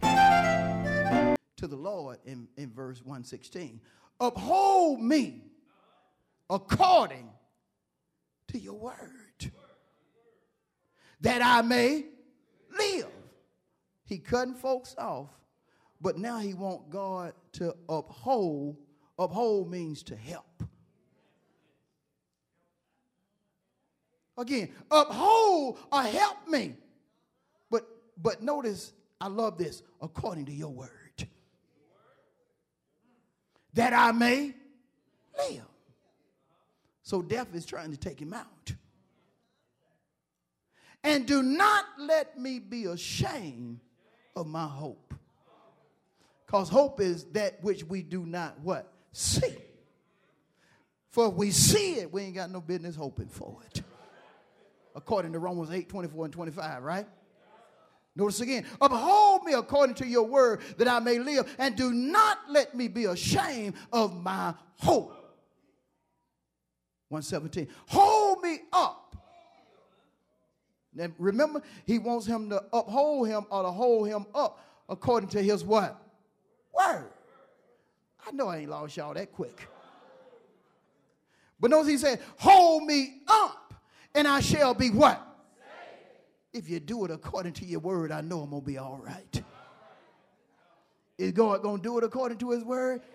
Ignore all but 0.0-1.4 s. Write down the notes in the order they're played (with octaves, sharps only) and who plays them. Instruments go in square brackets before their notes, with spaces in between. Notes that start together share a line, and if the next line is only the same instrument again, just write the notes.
[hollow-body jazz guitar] A2 F3 C4 F4 [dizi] A5
[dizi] G5
F5
E5
D5
G5
[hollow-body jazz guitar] B2 B3 D4 [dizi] F5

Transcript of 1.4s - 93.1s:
to the Lord in, in verse 116. Uphold me according to your word, that I may live. He cutting folks off, but now he want God to uphold. Uphold means to help. Again, uphold or help me. But but notice, I love this, according to your word that I may live. So death is trying to take him out. And do not let me be ashamed of my hope. Because hope is that which we do not what? See. For if we see it, we ain't got no business hoping for it. According to Romans 8, 24 and 25, right? Notice again, uphold me according to your word that I may live, and do not let me be ashamed of my hope. 117. Hold me up. Now remember, he wants him to uphold him or to hold him up according to his what? Word. I know I ain't lost y'all that quick. But notice he said, Hold me up, and I shall be what? If you do it according to your word, I know I'm going to be all right. Is God going to do it according to his word?